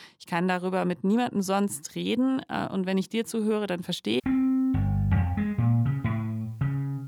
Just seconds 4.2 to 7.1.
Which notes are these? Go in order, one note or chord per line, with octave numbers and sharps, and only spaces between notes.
C4
G1
F2
G#3
A#2
C#3
A2
C#3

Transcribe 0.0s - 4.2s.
ich kann darüber mit niemandem sonst reden äh, und wenn ich dir zuhöre, dann verstehe